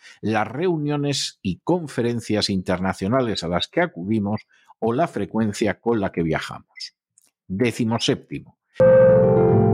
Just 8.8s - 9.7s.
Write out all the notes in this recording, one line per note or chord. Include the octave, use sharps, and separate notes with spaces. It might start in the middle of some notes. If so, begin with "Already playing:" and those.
Already playing: C2 A#2 F3 A3 C5
A#4
A4
G4
F4
A2 A3 G4